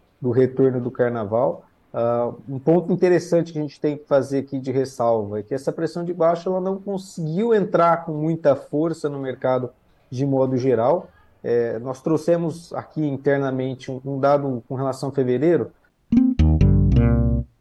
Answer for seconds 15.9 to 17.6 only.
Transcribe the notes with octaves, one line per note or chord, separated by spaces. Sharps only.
A#3 C4
D#2
A#1 G2 D3
C2 A#2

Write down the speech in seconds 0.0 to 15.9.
do retorno do carnaval. Uh, um ponto interessante que a gente tem que fazer aqui de ressalva é que essa pressão de baixa ela não conseguiu entrar com muita força no mercado de modo geral. É, nós trouxemos aqui internamente um, um, dado com relação a fevereiro.